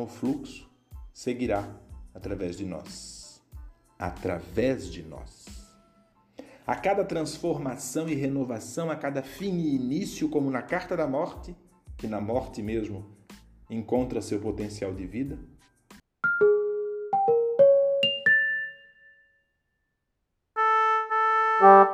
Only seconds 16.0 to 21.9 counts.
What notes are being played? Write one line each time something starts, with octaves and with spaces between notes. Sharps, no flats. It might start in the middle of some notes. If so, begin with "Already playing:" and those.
F6
G#4
G5
A#4
C#5
F7
A6
A4
A4
G3 G4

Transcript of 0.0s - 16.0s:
o fluxo seguirá através de nós. Através de nós. A cada transformação e renovação, a cada fim e início, como na carta da morte, que na morte mesmo encontra seu potencial de vida,